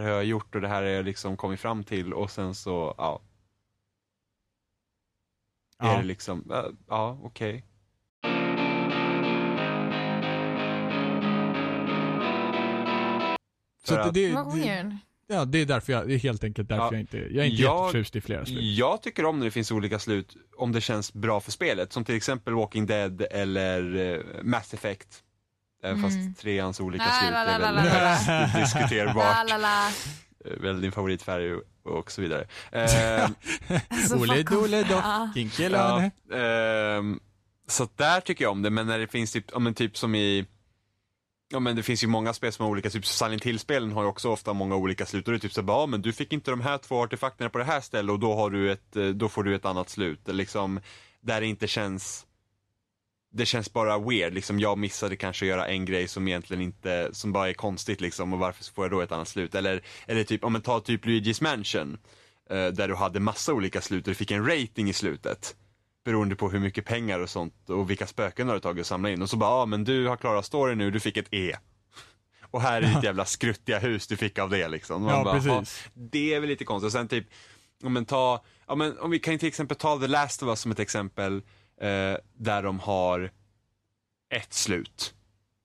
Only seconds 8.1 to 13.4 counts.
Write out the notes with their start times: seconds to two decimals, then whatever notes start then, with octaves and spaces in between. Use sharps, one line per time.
8.24 C#3 F3 A#3 D4
8.57 C#3 F3 A#3 D4
8.90 C#3 F3 A#3 D4
9.23 C#3 F3 A#3 D4
9.56 G#2 D#3 G#3 C4
9.89 G#2 D#3 G#3 C4
10.22 G#2 D#3 G#3 C4
10.55 G#2 D#3 G#3 C4
10.89 G#2 D#3 G#3 C#4
11.22 G#2 D#3 G#3 C#4
11.54 G#2 D#3 G#3 C#4
11.87 G#2 D#3 G#3 C#4
12.20 A#2 G3 B3 E4
12.53 A#2 G3 B3 E4
12.86 A#2 G3 B3 E4
13.20 G3 B3 E4